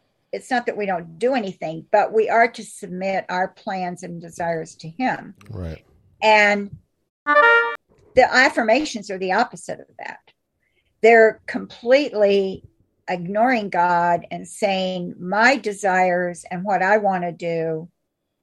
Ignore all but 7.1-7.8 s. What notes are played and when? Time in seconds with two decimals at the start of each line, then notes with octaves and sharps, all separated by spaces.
7.28 D4
7.35 D5
7.42 A#4